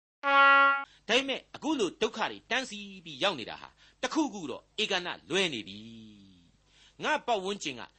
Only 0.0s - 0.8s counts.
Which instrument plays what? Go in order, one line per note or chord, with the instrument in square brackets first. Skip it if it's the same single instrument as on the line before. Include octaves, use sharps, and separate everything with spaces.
[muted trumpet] C#4